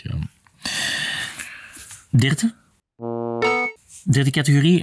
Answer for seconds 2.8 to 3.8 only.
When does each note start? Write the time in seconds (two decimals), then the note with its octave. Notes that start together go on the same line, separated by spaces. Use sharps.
3.01 A#2
3.42 B3 A4 A#5 E6 C#7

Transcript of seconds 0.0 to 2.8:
Ja. Derde,